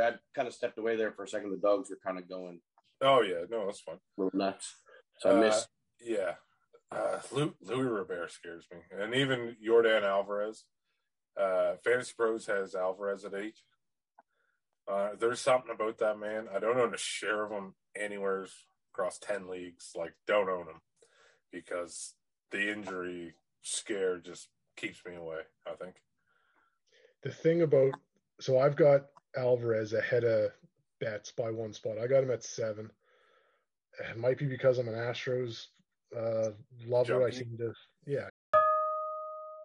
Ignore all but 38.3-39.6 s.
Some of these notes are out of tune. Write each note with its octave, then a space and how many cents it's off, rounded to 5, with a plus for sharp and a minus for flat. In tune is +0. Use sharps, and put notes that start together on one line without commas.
D#5 +0 D#6 +0